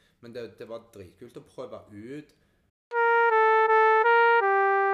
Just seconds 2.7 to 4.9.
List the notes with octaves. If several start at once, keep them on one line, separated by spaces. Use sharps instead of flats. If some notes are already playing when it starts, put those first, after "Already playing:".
A#4
A4
A4
A#4
G4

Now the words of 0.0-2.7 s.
Men det, det, var dritkult å prøve ut.